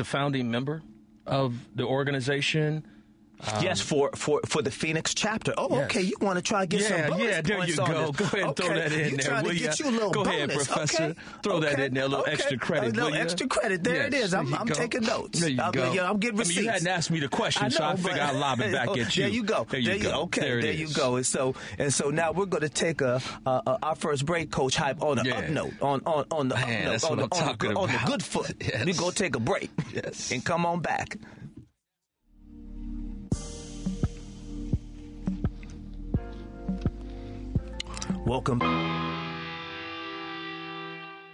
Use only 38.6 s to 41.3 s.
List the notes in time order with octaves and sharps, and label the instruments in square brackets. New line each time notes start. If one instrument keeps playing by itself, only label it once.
[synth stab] E2 [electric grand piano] E3 [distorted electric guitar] G4 G#5 [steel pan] C6 D#6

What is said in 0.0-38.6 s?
a founding member of the organization. Um, yes, for, for for the Phoenix chapter. Oh, Yes. okay. You want to try to get Yeah, some bonus yeah, there points you go. Go ahead and throw Okay, that in you there, will to get you a little Go ahead, bonus. Professor. Okay, Throw that in there, a little okay. extra credit, A little extra credit. There it Yes, is. I'm, I'm taking notes. There you I'm, go. Yeah, I'm getting I mean, receipts. you hadn't asked me the question, I so I know, figured I'd lob it back oh, at you. There you go. There you go. Okay, There there, you go. And so and so now we're going to take a, a, a our first break, Coach Hype, on the Yeah. up note, on on on the Man, up note, on, the, on, the, good- on the about. good foot. Yes. We go take a break. Yes. and come on back. Welcome